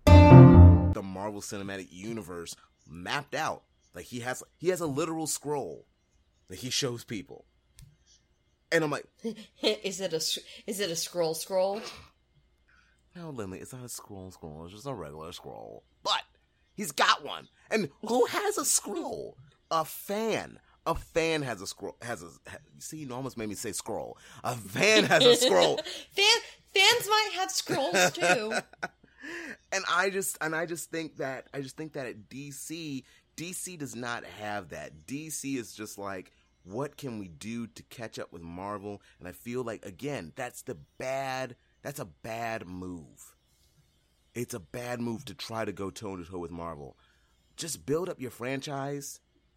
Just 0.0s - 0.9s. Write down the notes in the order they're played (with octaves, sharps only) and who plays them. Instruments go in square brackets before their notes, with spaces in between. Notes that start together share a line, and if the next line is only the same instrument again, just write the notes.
[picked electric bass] F2 [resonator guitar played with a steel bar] D4
[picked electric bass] C3 F3
F2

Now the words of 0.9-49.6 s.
the Marvel Cinematic Universe mapped out. Like he has he has a literal scroll that he shows people. And I'm like, is it a is it a scroll scroll? no, Lindley, it's not a scroll scroll. It's just a regular scroll. But he's got one. And who has a scroll? A fan. A fan has a scroll. Has a. see, you almost made me say scroll. A fan has a scroll. Fan, fans might have scrolls too. and I just and I just think that I just think that at DC, DC does not have that. DC is just like, what can we do to catch up with Marvel? And I feel like again, that's the bad. That's a bad move. It's a bad move to try to go toe to toe with Marvel. Just build up your franchise